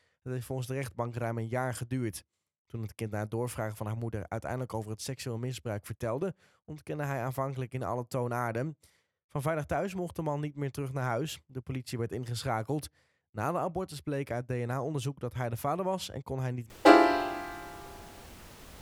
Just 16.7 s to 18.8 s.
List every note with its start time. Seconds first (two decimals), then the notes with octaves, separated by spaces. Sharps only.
16.85 D4 E4 F4 G4 G#4 C5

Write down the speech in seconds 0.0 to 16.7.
Het heeft volgens de rechtbank ruim een jaar geduurd. Toen het kind na het doorvragen van haar moeder uiteindelijk over het seksueel misbruik vertelde, ontkende hij aanvankelijk in alle toonaarden. Van veilig thuis mocht de man niet meer terug naar huis. De politie werd ingeschakeld. Na de abortus bleek uit DNA-onderzoek dat hij de vader was en kon hij niet